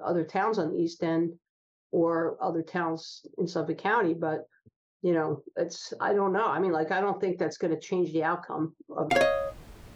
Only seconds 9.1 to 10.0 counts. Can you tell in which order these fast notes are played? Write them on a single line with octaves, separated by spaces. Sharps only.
F5 C#5 D#5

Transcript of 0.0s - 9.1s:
other towns on the East End or other towns in Suffolk County, but you know, it's I don't know. I mean, like I don't think that's going to change the outcome of